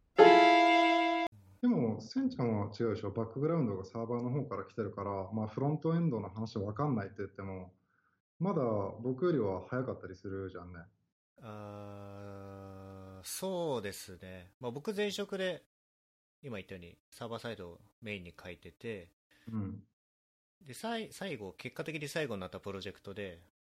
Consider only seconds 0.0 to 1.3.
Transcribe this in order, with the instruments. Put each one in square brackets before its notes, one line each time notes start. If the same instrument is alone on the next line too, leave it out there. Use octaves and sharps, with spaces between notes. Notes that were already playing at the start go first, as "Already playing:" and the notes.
[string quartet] E4 F5 [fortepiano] F4 G#4 A4